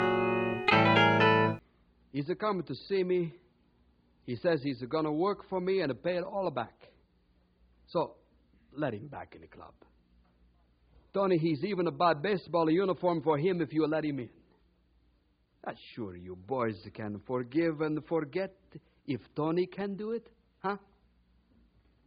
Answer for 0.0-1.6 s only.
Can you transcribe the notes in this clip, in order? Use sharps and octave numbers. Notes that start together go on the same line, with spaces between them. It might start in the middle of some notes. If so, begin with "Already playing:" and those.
Already playing: A#2 F#3 F#4 G#4
G#4
A2 E3 G3 G4 A4
B4
G#4 A#4
A4 B4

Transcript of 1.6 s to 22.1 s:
He's a coming to see me. He says he's going to work for me and pay it all back. So, let him back in the club. Tony, he's even to buy baseball uniform for him if you let him in. I'm sure you boys can forgive and forget if Tony can do it, huh?